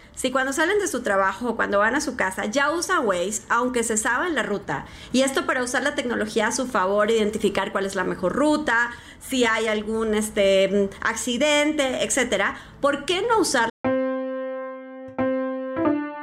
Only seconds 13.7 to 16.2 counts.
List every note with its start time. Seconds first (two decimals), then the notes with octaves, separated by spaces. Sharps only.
13.84 C4
15.18 C4
15.76 E4
15.85 D4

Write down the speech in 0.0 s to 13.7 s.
si cuando salen de su trabajo o cuando van a su casa ya usa Waze, aunque se sabe la ruta, y esto para usar la tecnología a su favor, identificar cuál es la mejor ruta, si hay algún este, accidente, etcétera, ¿por qué no usar